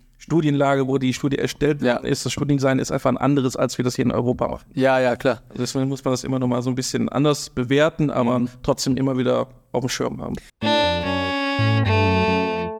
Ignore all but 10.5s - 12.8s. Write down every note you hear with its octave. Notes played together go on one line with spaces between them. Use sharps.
A2 D4
F2
F#2 C#4
A2
G2 A3
F#2
F#2
F2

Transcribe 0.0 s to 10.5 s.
Studienlage, wo die Studie erstellt ja. ist, das Studiendesign ist einfach ein anderes, als wir das hier in Europa machen. Ja, ja, klar. Deswegen muss man das immer noch mal so ein bisschen anders bewerten, aber mhm. trotzdem immer wieder auf dem Schirm haben.